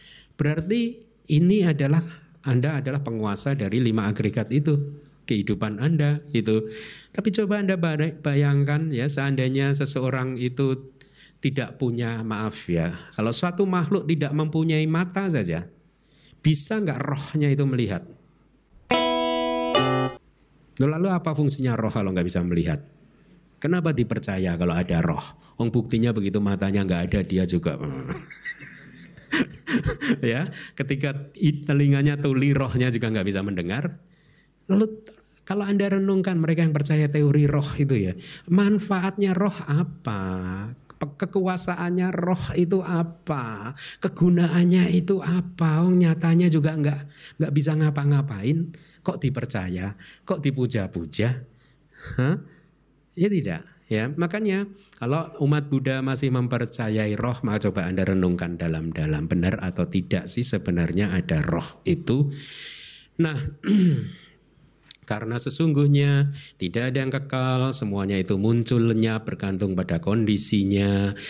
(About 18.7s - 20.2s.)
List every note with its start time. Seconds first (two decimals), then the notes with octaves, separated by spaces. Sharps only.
18.91 B3 E4
19.75 C3 C4 F#4 G#4 D5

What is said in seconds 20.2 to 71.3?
Lalu apa fungsinya roh kalau nggak bisa melihat? Kenapa dipercaya kalau ada roh? Ong buktinya begitu matanya nggak ada dia juga. ya, ketika telinganya tuli rohnya juga nggak bisa mendengar. Lalu kalau Anda renungkan mereka yang percaya teori roh itu ya, manfaatnya roh apa? Kekuasaannya roh itu apa, kegunaannya itu apa, oh, nyatanya juga nggak nggak bisa ngapa-ngapain, kok dipercaya, kok dipuja-puja, Hah? ya tidak, ya. Makanya kalau umat Buddha masih mempercayai roh, maka coba anda renungkan dalam-dalam benar atau tidak sih sebenarnya ada roh itu. Nah Karena sesungguhnya tidak ada yang kekal, semuanya itu munculnya bergantung pada kondisinya.